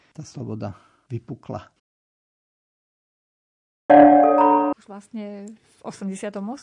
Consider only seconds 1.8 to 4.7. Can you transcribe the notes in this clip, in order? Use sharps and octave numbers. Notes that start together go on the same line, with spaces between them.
D4 C#5 D5 F5 F#5 A5
A4
A#5 B5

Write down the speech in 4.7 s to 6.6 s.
Už vlastne v 88.